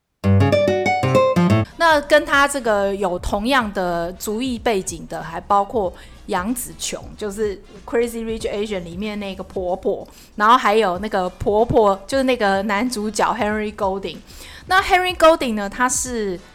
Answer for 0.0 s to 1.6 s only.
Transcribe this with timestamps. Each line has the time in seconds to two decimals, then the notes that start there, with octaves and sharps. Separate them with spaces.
0.24 G2
0.40 C#3
0.52 D5
0.68 F#4
0.86 F#5
1.03 C3
1.15 C5
1.36 F3
1.50 A2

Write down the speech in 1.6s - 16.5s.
那跟他这个有同样的族裔背景的，还包括 杨紫琼，就是 Crazy Rich Asian 里面那个婆婆，然后还有那个婆婆就是那个男主角 Henry Golding。那 Henry Golding 呢，他是